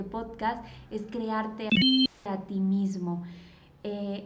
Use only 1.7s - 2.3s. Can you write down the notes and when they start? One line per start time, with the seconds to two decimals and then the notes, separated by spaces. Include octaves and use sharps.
1.72 A3
1.77 F#3
1.82 C4